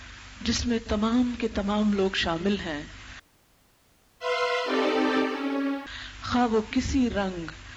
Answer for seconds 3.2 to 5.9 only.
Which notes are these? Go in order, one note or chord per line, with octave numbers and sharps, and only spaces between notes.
B4 E5 F5 C6
C4 D#4 G4 A4 D5
C#4